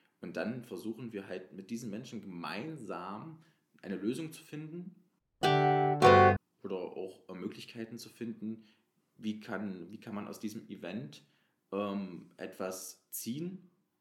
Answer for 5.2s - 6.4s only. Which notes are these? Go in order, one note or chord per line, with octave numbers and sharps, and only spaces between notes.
D3 G4 E5 F#5
G2 A3 B3 F#4 G4 C5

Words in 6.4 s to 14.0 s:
oder auch äh, Möglichkeiten zu finden, wie kann, wie kann man aus diesem Event ähm, etwas ziehen,